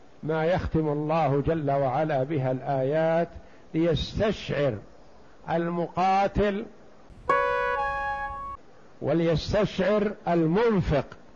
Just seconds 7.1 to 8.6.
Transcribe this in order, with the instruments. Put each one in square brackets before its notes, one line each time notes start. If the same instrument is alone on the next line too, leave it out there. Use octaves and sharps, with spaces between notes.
[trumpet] B4 [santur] C#5
[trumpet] G#5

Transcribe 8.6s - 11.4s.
وليستشعر المنفق